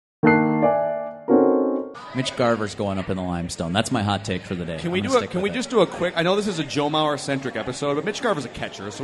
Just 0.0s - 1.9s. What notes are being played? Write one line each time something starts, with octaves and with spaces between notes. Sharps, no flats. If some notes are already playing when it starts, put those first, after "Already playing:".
D#3 A#3 A5 F#6 C7
D5 E5 G#5
C4 C#4 D#4 F#4 A4 A#4